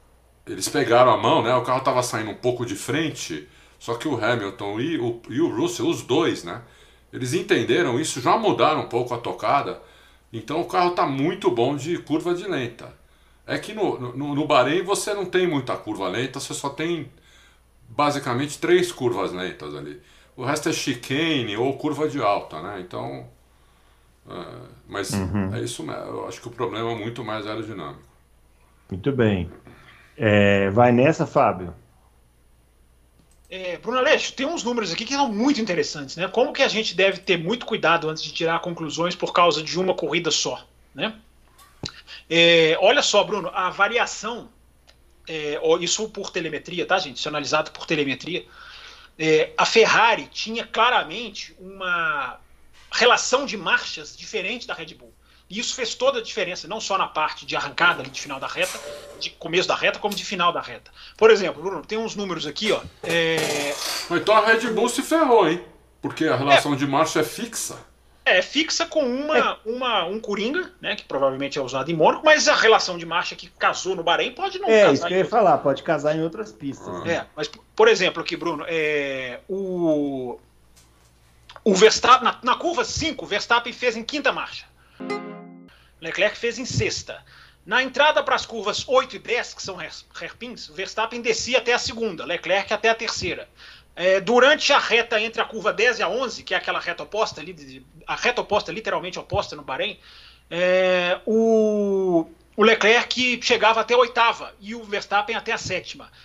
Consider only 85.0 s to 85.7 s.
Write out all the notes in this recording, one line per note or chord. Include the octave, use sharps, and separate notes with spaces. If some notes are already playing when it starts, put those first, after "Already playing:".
Already playing: F3 G#3 C4
G#4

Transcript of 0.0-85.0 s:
eles pegaram a mão, né? O carro estava saindo um pouco de frente, só que o Hamilton e o, e o Russell, os dois, né? Eles entenderam isso, já mudaram um pouco a tocada. Então o carro está muito bom de curva de lenta. É que no, no, no Bahrein você não tem muita curva lenta, você só tem basicamente três curvas lentas ali. O resto é chicane ou curva de alta, né? Então. é, mas é isso mesmo. Eu acho que o problema é muito mais aerodinâmico. Muito bem. É, vai nessa, Fábio? É, Bruno Aleixo, tem uns números aqui que são muito interessantes, né? Como que a gente deve ter muito cuidado antes de tirar conclusões por causa de uma corrida só, né? É, olha só, Bruno, a variação, é, isso por telemetria, tá, gente? Isso é analisado por telemetria. É, a Ferrari tinha claramente uma relação de marchas diferente da Red Bull. E isso fez toda a diferença, não só na parte de arrancada ali de final da reta, de começo da reta, como de final da reta. Por exemplo, Bruno, tem uns números aqui, ó. É, Então a Red Bull se ferrou, hein? Porque a relação de marcha é fixa. é fixa com uma, uma, um Coringa, né? Que provavelmente é usado em Mônaco, mas a relação de marcha que casou no Bahrein pode não É, casar isso que eu ia outro. falar, pode casar em outras pistas. Ah. né? É, mas, por exemplo, aqui, Bruno, é, o, o Verstappen, na, na curva 5, o Verstappen fez em quinta marcha.